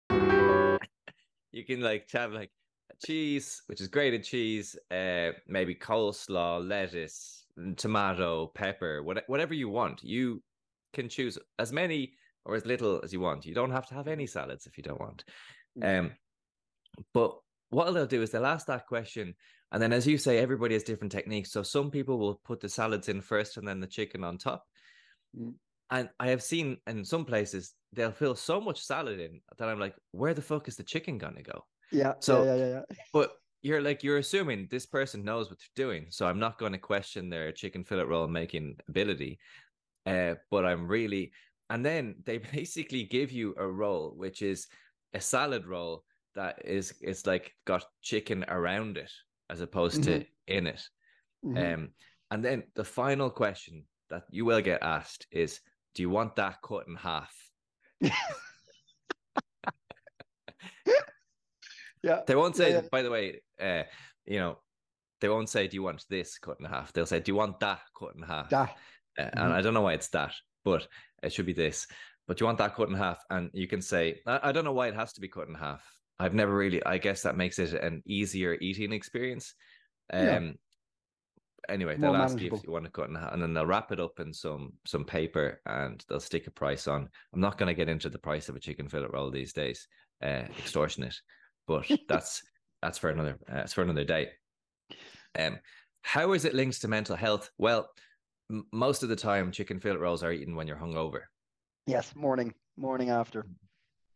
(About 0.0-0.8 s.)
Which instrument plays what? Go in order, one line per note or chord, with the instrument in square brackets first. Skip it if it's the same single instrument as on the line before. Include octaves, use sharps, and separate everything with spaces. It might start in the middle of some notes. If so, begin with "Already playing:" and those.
[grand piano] G2 E3 F#4
F#4
G4
B4
C#5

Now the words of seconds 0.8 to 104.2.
you can like have like cheese, which is grated cheese, uh, maybe coleslaw, lettuce, tomato, pepper, what, whatever you want. You can choose as many or as little as you want. You don't have to have any salads if you don't want. Um, but what they'll do is they'll ask that question, and then, as you say, everybody has different techniques. So some people will put the salads in first, and then the chicken on top. Mm. And I have seen in some places they'll fill so much salad in that I'm like, where the fuck is the chicken gonna go? Yeah. So- yeah, yeah, yeah, yeah. But you're like you're assuming this person knows what they're doing, so I'm not going to question their chicken fillet roll making ability. Uh, but I'm really, and then they basically give you a roll, which is a salad roll that is it's like got chicken around it as opposed to in it. Mhm. Um, And then the final question that you will get asked is do you want that cut in half? yeah. They won't say, Yeah, yeah. by the way, uh, you know, they won't say, do you want this cut in half? They'll say, do you want that cut in half? That. Uh, And I don't know why it's that, but it should be this. But you want that cut in half? And you can say, I, I don't know why it has to be cut in half. I've never really, I guess that makes it an easier eating experience. Um, Yeah. Anyway, More they'll ask you if you want to cut in half, and then they'll wrap it up in some some paper, and they'll stick a price on. I'm not going to get into the price of a chicken fillet roll these days, uh, extortionate, but that's that's for another uh, that's for another day. Um, how is it linked to mental health? Well, m- most of the time, chicken fillet rolls are eaten when you're hungover. Yes, morning, morning after.